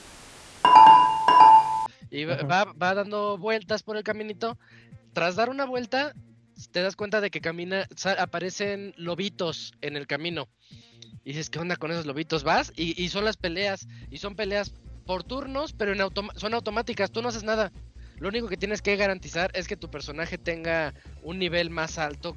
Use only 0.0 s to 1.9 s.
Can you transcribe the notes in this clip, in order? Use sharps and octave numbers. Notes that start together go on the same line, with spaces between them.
B5
A5
B5
B5
A5